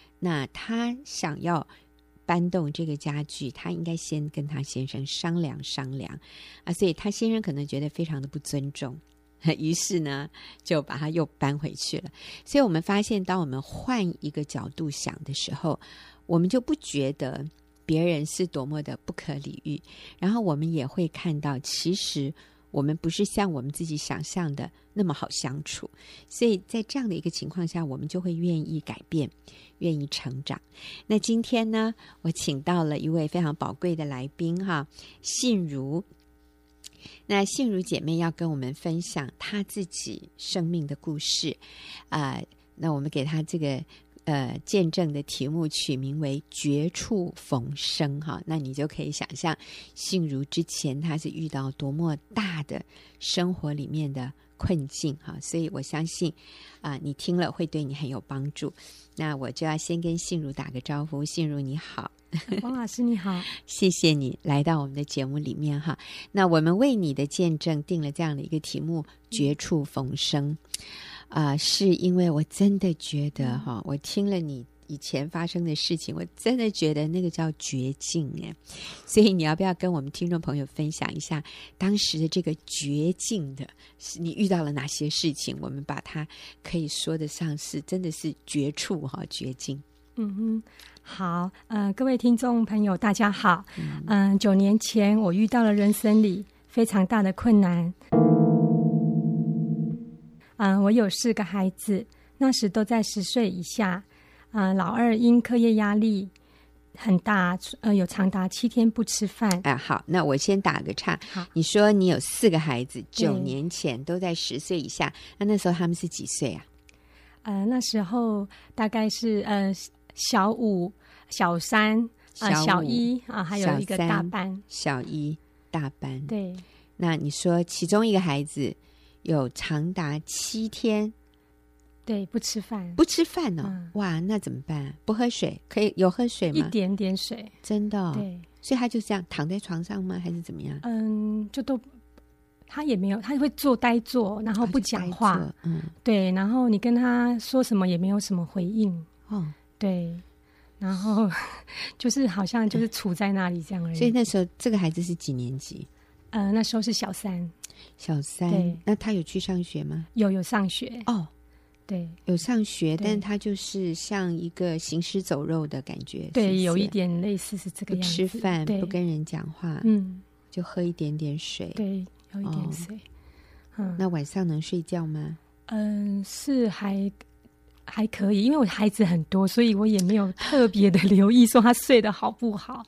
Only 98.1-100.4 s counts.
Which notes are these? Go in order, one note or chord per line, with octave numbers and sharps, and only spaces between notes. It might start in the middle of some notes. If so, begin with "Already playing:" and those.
D#3 E3 A3 A#3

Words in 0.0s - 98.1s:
那她想要搬动这个家具，她应该先跟她先生商量商量啊，所以她先生可能觉得非常的不尊重，于是呢，就把它又搬回去了。所以我们发现，当我们换一个角度想的时候，我们就不觉得别人是多么的不可理喻，然后我们也会看到，其实我们不是像我们自己想象的那么好相处。所以在这样的一个情况下，我们就会愿意改变，愿意成长。那今天呢，我请到了一位非常宝贵的来宾哈，信如。那杏如姐妹要跟我们分享她自己生命的故事啊，那我们给她这个。呃，见证的题目取名为“绝处逢生”哈，那你就可以想象，信如之前他是遇到多么大的生活里面的困境哈，所以我相信啊、呃，你听了会对你很有帮助。那我就要先跟信如打个招呼，信如你好，王老师你好， 谢谢你来到我们的节目里面哈。那我们为你的见证定了这样的一个题目“绝处逢生”。啊、呃，是因为我真的觉得哈，我听了你以前发生的事情，我真的觉得那个叫绝境哎，所以你要不要跟我们听众朋友分享一下当时的这个绝境的，是你遇到了哪些事情？我们把它可以说得上是真的是绝处哈，绝境。嗯哼，好，呃，各位听众朋友，大家好。嗯、呃，九年前我遇到了人生里非常大的困难。